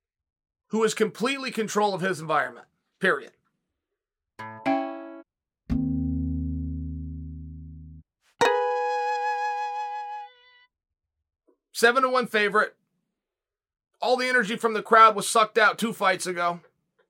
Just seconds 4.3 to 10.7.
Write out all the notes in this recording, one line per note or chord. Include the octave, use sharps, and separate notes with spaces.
A2
C#4 E4 E5 G5
D#2 C4
G#4 A#4 B4 G#5